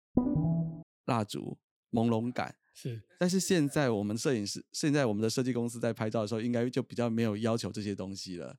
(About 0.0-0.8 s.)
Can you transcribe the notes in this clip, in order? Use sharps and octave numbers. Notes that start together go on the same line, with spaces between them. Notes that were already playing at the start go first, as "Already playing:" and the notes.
B3
D4
D#3
E3